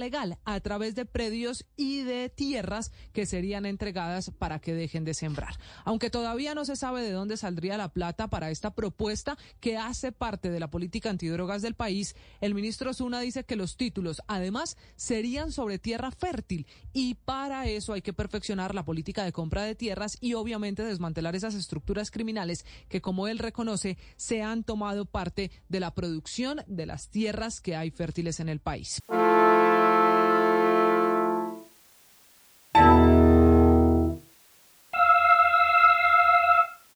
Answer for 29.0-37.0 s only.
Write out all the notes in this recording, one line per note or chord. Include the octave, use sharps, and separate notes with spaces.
F3 A3 E4 F4 A4
E2 B2 D#3 E4 A5
F5 E6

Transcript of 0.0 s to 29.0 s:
legal a través de predios y de tierras que serían entregadas para que dejen de sembrar. Todavía no se sabe de dónde saldría la plata para esta propuesta que hace parte de la política antidrogas del país, el ministro Zuna dice que los títulos además serían sobre tierra fértil y para eso hay que perfeccionar la política de compra de tierras y obviamente desmantelar esas estructuras criminales que como él reconoce se han tomado parte de la producción de las tierras que hay fértiles en el país.